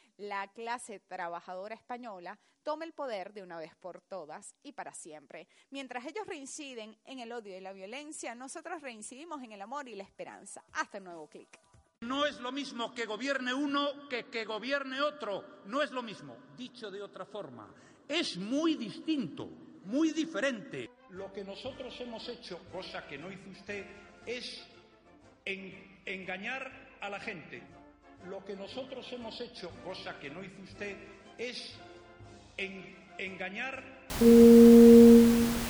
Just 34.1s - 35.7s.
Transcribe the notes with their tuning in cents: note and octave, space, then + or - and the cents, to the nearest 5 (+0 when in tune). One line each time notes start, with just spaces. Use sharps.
A#3 +0